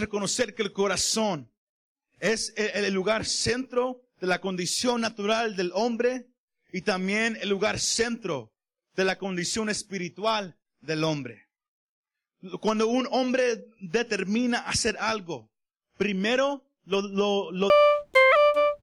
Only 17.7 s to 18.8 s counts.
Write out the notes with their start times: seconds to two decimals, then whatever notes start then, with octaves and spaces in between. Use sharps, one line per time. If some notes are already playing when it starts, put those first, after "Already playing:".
Already playing: D5
18.15 C5
18.32 E5
18.36 D5
18.56 D5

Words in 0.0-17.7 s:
reconocer que el corazón es el lugar centro de la condición natural del hombre y también el lugar centro de la condición espiritual del hombre. Cuando un hombre determina hacer algo, primero lo,